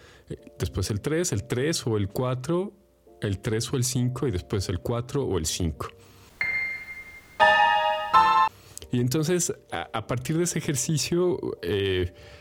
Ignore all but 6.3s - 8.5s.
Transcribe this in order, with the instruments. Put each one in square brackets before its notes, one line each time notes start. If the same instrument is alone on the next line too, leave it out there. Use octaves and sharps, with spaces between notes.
[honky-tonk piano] C7
D#5 G#5 A#5 A6
A5 C6 E6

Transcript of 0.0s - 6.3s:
Eh, después el 3, el 3 o el 4, el 3 o el 5 y después el 4 o el 5.